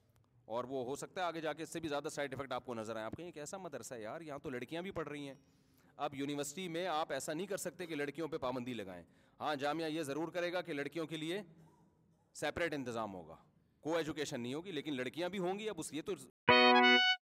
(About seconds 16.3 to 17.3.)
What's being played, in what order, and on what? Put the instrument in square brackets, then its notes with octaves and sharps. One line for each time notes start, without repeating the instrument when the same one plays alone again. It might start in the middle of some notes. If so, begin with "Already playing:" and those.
[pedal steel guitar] B3 F#4 B4 [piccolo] D#5
[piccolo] G#5
F#5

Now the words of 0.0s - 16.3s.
اور وہ ہو سکتا ہے آگے جا کے اس سے بھی زیادہ سائڈ افیکٹ آپ کو نظر آئے آپ کہیں ایک ایسا مدرسہ ہے یار یہاں تو لڑکیاں بھی پڑھ رہی ہیں اب یونیورسٹی میں آپ ایسا نہیں کر سکتے کہ لڑکیوں پہ پابندی لگائیں ہاں جامعہ یہ ضرور کرے گا کہ لڑکیوں کے لیے سیپریٹ انتظام ہوگا کو ایجوکیشن نہیں ہوگی لیکن لڑکیاں بھی ہوں گی اب اس یہ تو